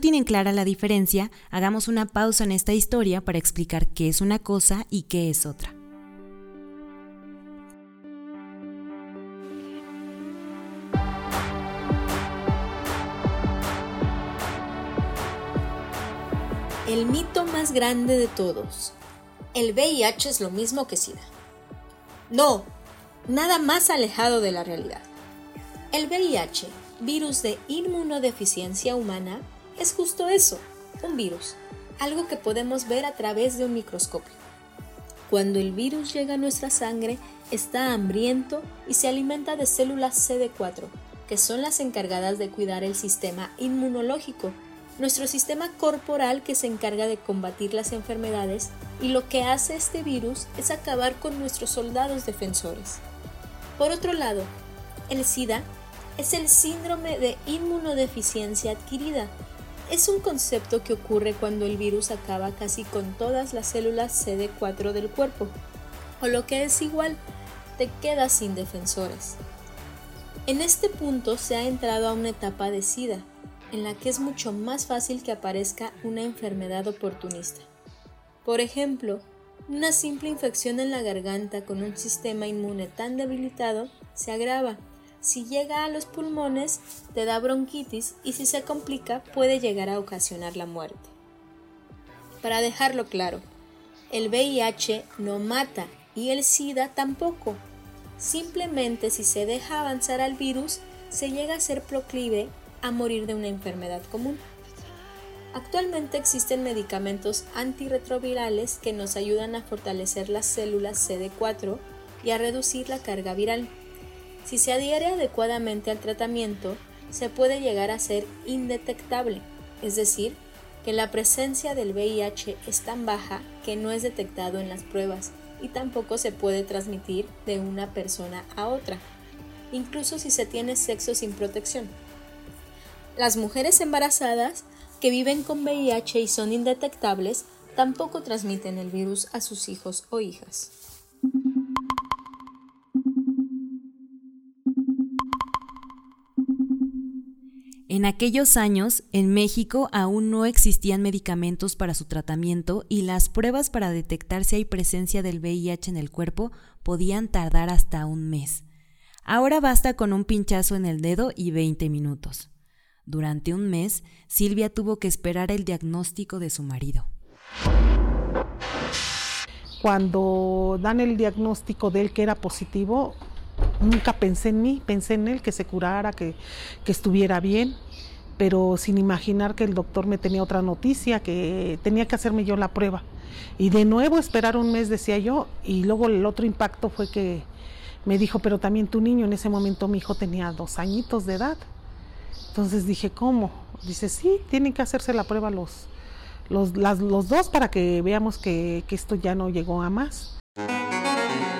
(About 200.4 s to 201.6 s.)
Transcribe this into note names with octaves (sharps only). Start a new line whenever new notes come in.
G#2
B3
F#3
C#4
A#3
C3
F#3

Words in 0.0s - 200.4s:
tienen clara la diferencia, hagamos una pausa en esta historia para explicar qué es una cosa y qué es otra. El mito más grande de todos. El VIH es lo mismo que SIDA. No, nada más alejado de la realidad. El VIH, virus de inmunodeficiencia humana, es justo eso, un virus, algo que podemos ver a través de un microscopio. Cuando el virus llega a nuestra sangre, está hambriento y se alimenta de células CD4, que son las encargadas de cuidar el sistema inmunológico nuestro sistema corporal que se encarga de combatir las enfermedades y lo que hace este virus es acabar con nuestros soldados defensores. Por otro lado, el SIDA es el síndrome de inmunodeficiencia adquirida. Es un concepto que ocurre cuando el virus acaba casi con todas las células CD4 del cuerpo, o lo que es igual, te quedas sin defensores. En este punto se ha entrado a una etapa de SIDA, en la que es mucho más fácil que aparezca una enfermedad oportunista. Por ejemplo, una simple infección en la garganta con un sistema inmune tan debilitado se agrava. Si llega a los pulmones, te da bronquitis y si se complica puede llegar a ocasionar la muerte. Para dejarlo claro, el VIH no mata y el SIDA tampoco. Simplemente si se deja avanzar al virus, se llega a ser proclive a morir de una enfermedad común. Actualmente existen medicamentos antirretrovirales que nos ayudan a fortalecer las células CD4 y a reducir la carga viral. Si se adhiere adecuadamente al tratamiento, se puede llegar a ser indetectable, es decir, que la presencia del VIH es tan baja que no es detectado en las pruebas y tampoco se puede transmitir de una persona a otra, incluso si se tiene sexo sin protección. Las mujeres embarazadas que viven con VIH y son indetectables tampoco transmiten el virus a sus hijos o hijas. En aquellos años, en México aún no existían medicamentos para su tratamiento y las pruebas para detectar si hay presencia del VIH en el cuerpo podían tardar hasta un mes. Ahora basta con un pinchazo en el dedo y 20 minutos. Durante un mes, Silvia tuvo que esperar el diagnóstico de su marido. Cuando dan el diagnóstico de él que era positivo, nunca pensé en mí, pensé en él, que se curara, que, estuviera bien, pero sin imaginar que el doctor me tenía otra noticia, que tenía que hacerme yo la prueba. Y de nuevo esperar un mes, decía yo, y luego el otro impacto fue que me dijo, pero también tu niño, en ese momento mi hijo tenía dos añitos de edad. Entonces dije, ¿cómo? Dice, sí, tienen que hacerse la prueba los, los, los dos para que veamos que, que esto ya no llegó a más.